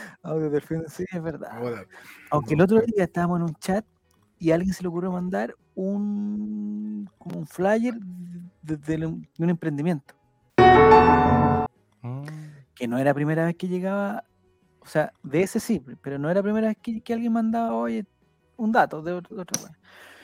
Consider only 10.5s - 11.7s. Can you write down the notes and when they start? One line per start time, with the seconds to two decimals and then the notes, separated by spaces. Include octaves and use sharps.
10.58 E1 F#4
10.75 D3 A4
10.91 E2 A5
11.09 D3
11.25 F#1
11.42 D3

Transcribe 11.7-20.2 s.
mm, Que no era la primera vez que llegaba, o sea, de ese sí, pero no era la primera vez que, que alguien mandaba, oye, un dato de, otra weá.